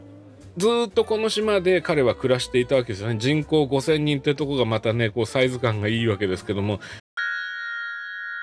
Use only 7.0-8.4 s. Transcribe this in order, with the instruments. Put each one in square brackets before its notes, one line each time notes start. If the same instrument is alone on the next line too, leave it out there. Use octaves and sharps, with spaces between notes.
[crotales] F6 F#6 G#6 A#6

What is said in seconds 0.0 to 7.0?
ずっとこの島で彼は暮らしていたわけですよね。人口5000人ってとこがまたね、こうサイズ感がいいわけですけども。